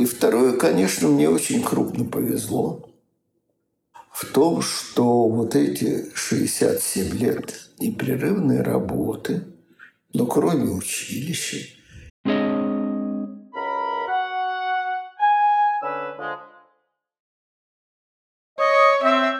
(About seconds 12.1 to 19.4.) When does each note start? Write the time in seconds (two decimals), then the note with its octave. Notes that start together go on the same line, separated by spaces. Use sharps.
12.25 G#3 C4 D4 G#4 C#5 D#5
13.54 C#2 F#2 A#4 B5
14.06 F#4 F#5
15.19 G#5
15.81 D3 C#4 B4 E6
16.19 D3 F3 G#3
18.59 C#5 D#5
19.03 C4 E5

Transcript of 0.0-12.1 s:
второе, конечно, мне очень крупно повезло в том, что вот эти 67 лет непрерывной работы, но кроме училища,